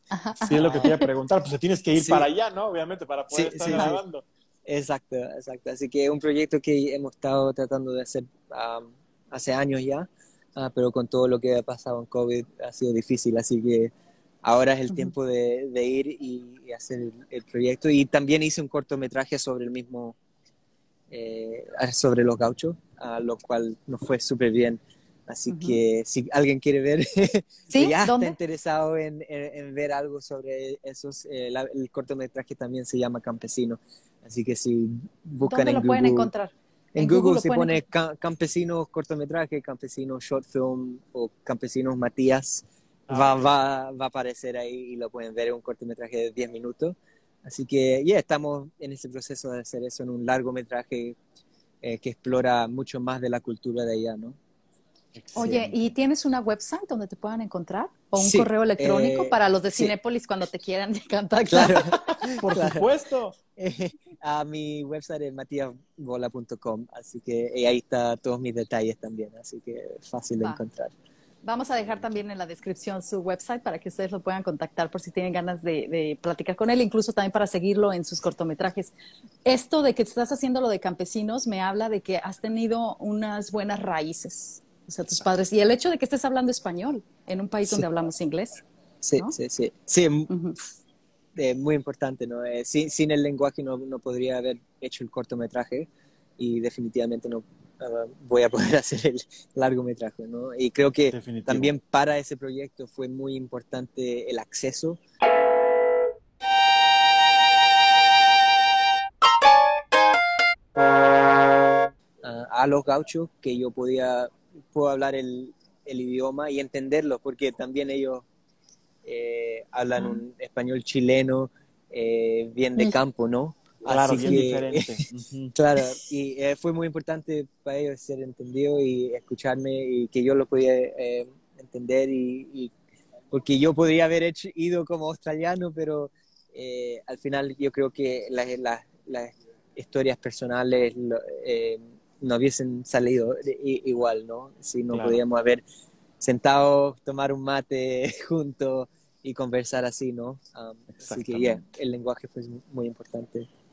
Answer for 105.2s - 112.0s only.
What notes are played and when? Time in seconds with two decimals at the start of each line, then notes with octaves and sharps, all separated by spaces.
105.22 A4 B4 D5 E5 F5 G#5
106.44 G5 A#5
109.22 A#5 C6 E6
109.42 C#5 D5 G#5 A5
109.92 D#4 C5 G#5
110.14 F5
110.39 F5
110.77 C#3 A#4 C#5 F5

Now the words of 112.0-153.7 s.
ah, a los gauchos, que yo podía, puedo hablar el, el idioma y entenderlo, porque también ellos eh, hablan un español chileno eh, bien de campo, ¿no? Claro, bien diferente. claro, y eh, fue muy importante para ellos ser entendido y escucharme y que yo lo podía entender y, porque yo podría haber hecho, ido como australiano, pero al final yo creo que las, historias personales no hubiesen salido igual, ¿no? Si no podíamos haber sentado, tomar un mate juntos y conversar así, ¿no? Um, así que, yeah, el lenguaje fue muy importante.